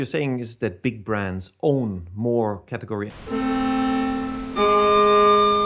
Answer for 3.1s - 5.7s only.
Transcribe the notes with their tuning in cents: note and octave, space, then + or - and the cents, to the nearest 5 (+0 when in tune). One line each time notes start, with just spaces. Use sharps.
A3 +15 C4 +0
G#3 +0 D6 +40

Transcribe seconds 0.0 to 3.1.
you're saying is that big brands own more category